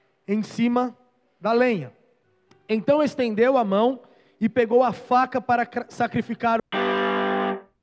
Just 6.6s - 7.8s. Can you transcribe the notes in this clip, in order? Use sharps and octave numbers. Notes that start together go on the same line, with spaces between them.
G3 B3